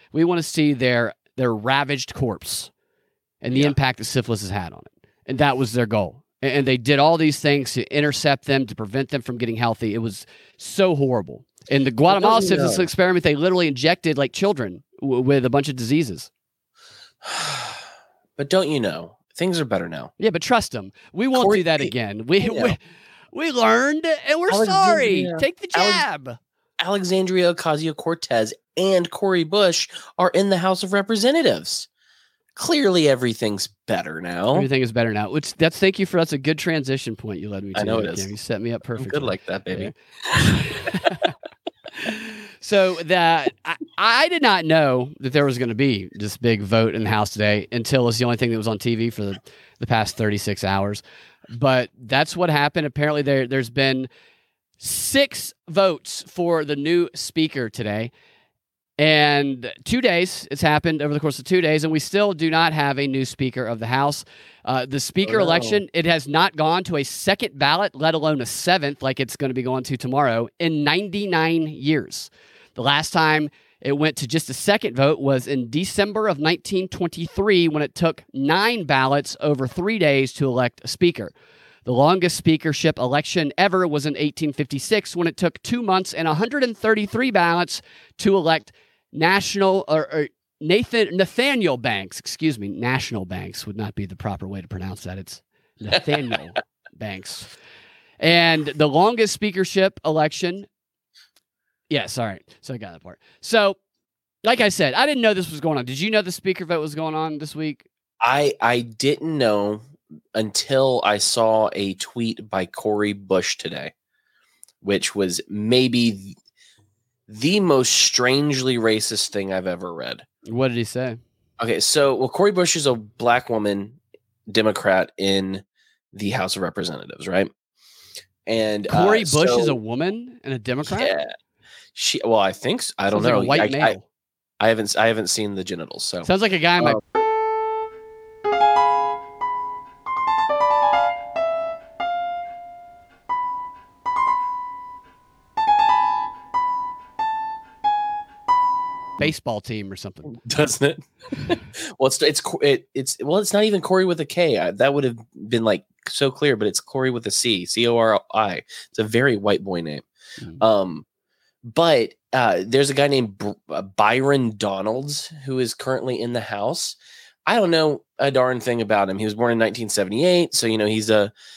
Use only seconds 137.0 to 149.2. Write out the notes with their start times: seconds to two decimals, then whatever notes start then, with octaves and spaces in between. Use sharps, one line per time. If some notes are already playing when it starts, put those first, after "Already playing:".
137.15 A4
138.44 G#4
138.52 F5
138.60 G#5
138.76 B5
139.41 B5
140.06 C6
140.17 C6
140.27 A5
140.38 A5
140.49 D5
140.60 B5
140.70 A5
140.82 G#5
140.93 F5
141.36 E5
142.00 F5
143.29 B5
144.06 B5
144.16 C6
144.27 B5
145.57 A5
145.67 G#5
145.79 A5
145.89 B5
146.54 B5
147.19 A5
147.84 G#5
148.48 B5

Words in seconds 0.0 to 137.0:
We want to see their their ravaged corpse and the impact that syphilis has had on it. And that was their goal. And, they did all these things to intercept them, to prevent them from getting healthy. It was so horrible. In the Guatemala syphilis know- experiment, they literally injected like children w- with a bunch of diseases. But don't you know, things are better now. Yeah, but trust them. We won't Corey- do that again. We, we we learned and we're sorry. Take the jab. Alexandria Ocasio Cortez and Cori Bush are in the House of Representatives. Clearly, everything's better now. Everything is better now. Which that's thank you for that's a good transition point you led me to. I know it is. You set me up I'm perfectly. good like that, baby. so that I, I did not know that there was going to be this big vote in the House today until it's the only thing that was on TV for the, the past 36 hours. But that's what happened. Apparently, there there's been six votes for the new speaker today. And two days, it's happened over the course of two days, and we still do not have a new Speaker of the House. Uh, the Speaker Oh, no. election, it has not gone to a second ballot, let alone a seventh, like it's going to be going to tomorrow, in 99 years. The last time it went to just a second vote was in December of 1923 when it took nine ballots over three days to elect a Speaker. The longest speakership election ever was in 1856 when it took two months and 133 ballots to elect national or, or Nathan Nathaniel Banks. Excuse me, National Banks would not be the proper way to pronounce that. It's Nathaniel Banks. And the longest speakership election. Yes, all right. So I got that part. So, like I said, I didn't know this was going on. Did you know the speaker vote was going on this week? I I didn't know until I saw a tweet by Cori Bush today, which was maybe the most strangely racist thing I've ever read. What did he say? Okay, so well, Cori Bush is a black woman Democrat in the House of Representatives, right? And uh, Cori Bush is a woman and a Democrat. yeah. She well, I think so. I don't Sounds like know. a white I, I, male. I haven't I haven't seen the genitals, so Sounds like a guy on my Um,